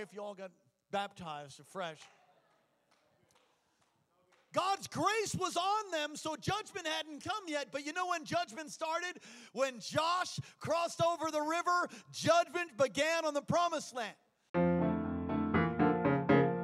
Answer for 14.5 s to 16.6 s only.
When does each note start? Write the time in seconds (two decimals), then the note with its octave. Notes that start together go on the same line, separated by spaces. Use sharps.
14.54 F2 F3
14.79 D3 A3 E4
15.04 F2
15.29 D3 A3 E4
15.54 A#2 E3
15.79 D3 F3 A#3
16.04 A#2 C#3
16.29 C#3 F3
16.32 A#3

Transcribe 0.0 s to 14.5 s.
if you all got baptized afresh. God's grace was on them, so judgment hadn't come yet. But you know when judgment started? When Josh crossed over the river, judgment began on the promised land.